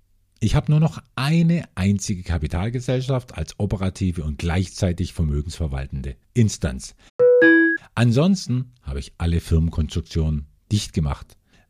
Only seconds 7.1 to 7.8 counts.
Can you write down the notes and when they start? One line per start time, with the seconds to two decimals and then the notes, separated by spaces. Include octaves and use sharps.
7.19 B4
7.42 E4 G#6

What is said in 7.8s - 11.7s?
Ansonsten habe ich alle Firmenkonstruktionen dicht gemacht.